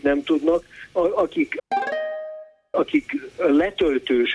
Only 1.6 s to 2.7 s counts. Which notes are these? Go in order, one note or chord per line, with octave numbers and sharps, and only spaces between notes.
G5
G4
C5
C#5
D#5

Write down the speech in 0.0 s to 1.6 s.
nem tudnak, akik,